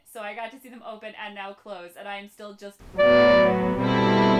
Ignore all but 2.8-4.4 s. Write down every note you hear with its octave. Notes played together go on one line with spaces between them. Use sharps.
A2 F#3 B3 D5
B2 G3 C4 E4 A4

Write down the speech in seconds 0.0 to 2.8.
So I got to see them open and now close, and I am still just